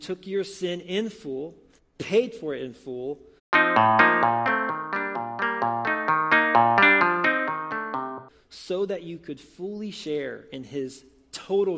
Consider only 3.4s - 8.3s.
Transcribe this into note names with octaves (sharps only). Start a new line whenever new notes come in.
F3 C4 D#4
A2
F3 A#3 D#4
A#2
A3 C4
D#3
G3 A#3 D4
A#2
G3 A#3
A#2
A3 D#4
D#3
A#3 D#4
A#2
G3 D4
F3
C4 D#4
D#3
A3 D4
C3